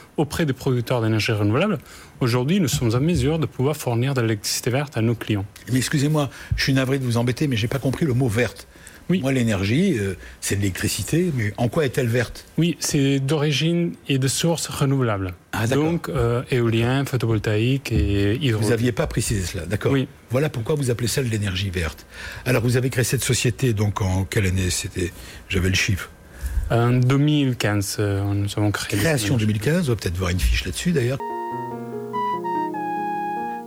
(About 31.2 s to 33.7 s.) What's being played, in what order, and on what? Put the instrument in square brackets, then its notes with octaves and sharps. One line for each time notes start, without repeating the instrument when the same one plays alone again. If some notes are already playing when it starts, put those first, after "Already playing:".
Already playing: [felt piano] A#3 G#4 [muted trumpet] A#5
[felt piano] F4
B2
A#3
G#4
[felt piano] G#3 [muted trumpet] B5
[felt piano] F3
[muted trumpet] A#5
[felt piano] D#4
[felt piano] F3 [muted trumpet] G#5
[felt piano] G#3
F3
A#3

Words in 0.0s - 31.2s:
auprès des producteurs d'énergie renouvelable, aujourd'hui nous sommes en mesure de pouvoir fournir de l'électricité verte à nos clients. Mais excusez-moi, je suis navré de vous embêter, mais j'ai pas compris le mot verte. Oui. Moi, l'énergie, euh, c'est de l'électricité, mais en quoi est-elle verte? Oui, c'est d'origine et de source renouvelable. Ah, Donc, euh, éolien, photovoltaïque et hydraulique. Vous n'aviez pas précisé cela, d'accord Oui. Voilà pourquoi vous appelez ça de l'énergie verte. Alors, vous avez créé cette société, donc en quelle année c'était? J'avais le chiffre. En 2015, euh, nous avons créé. Création 2015, on va peut-être voir une fiche là-dessus d'ailleurs.